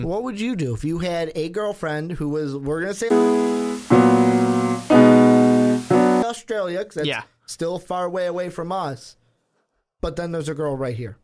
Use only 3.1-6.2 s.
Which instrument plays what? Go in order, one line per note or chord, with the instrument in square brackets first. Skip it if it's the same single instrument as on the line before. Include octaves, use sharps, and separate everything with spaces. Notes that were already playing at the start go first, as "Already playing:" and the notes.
Already playing: [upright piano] G#3 B3 E4 G#4
A#2 F#3 B3
B2 G#3 B3 D#4
F#3 B3 D4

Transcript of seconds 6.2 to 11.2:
Australia, because that's Yeah. still far way away from us, but then there's a girl right here?